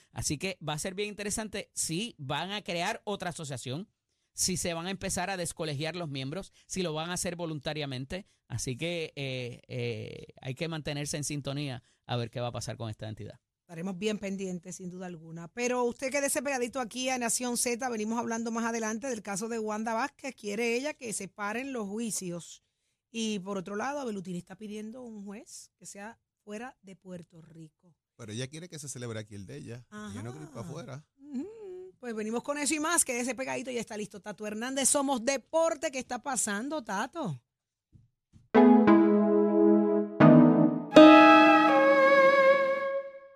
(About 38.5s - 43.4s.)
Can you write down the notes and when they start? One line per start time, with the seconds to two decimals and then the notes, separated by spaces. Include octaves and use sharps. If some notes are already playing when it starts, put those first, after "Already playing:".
38.54 A3 B3 G#4
38.87 G#3 E4
40.20 D#3 E3 A3 B3 D4 D#4
40.96 D#4 E5 G#5
41.73 C#5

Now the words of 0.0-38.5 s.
Así que va a ser bien interesante si van a crear otra asociación, si se van a empezar a descolegiar los miembros, si lo van a hacer voluntariamente. Así que eh, eh, hay que mantenerse en sintonía a ver qué va a pasar con esta entidad. Estaremos bien pendientes, sin duda alguna. Pero usted quédese pegadito aquí a Nación Z. Venimos hablando más adelante del caso de Wanda Vázquez. Quiere ella que se paren los juicios. Y por otro lado, Abelutini está pidiendo un juez que sea fuera de Puerto Rico. Pero ella quiere que se celebre aquí el de ella. Ella no quiere ir para Ajá. afuera. Ujú. Pues venimos con eso y más, que ese pegadito ya está listo. Tato Hernández, somos deporte. ¿Qué está pasando, Tato?